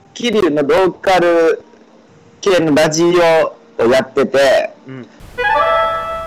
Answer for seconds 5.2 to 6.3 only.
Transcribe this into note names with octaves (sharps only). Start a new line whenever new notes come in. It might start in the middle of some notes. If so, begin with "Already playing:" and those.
B4
G#5
A5
D5
E5